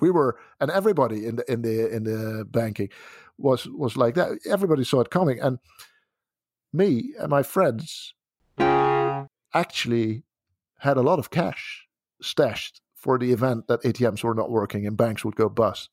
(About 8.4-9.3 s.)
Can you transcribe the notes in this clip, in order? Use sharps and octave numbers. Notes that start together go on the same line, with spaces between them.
C#3 C#4 F4 G#4 G5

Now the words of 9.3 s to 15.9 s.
actually had a lot of cash stashed for the event that ATMs were not working and banks would go bust.